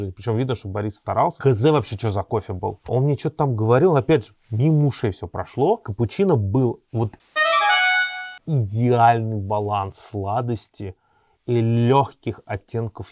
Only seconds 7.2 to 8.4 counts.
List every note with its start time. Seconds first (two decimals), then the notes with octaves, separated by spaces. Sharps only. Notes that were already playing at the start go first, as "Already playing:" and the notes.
7.36 D#5
7.45 E5
7.53 D6
7.61 G#5
7.69 F#5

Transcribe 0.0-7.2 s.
жизни. Причем видно, что Борис старался. Хз вообще, что за кофе был. Он мне что-то там говорил, опять же, мимо ушей все прошло. Капучино был вот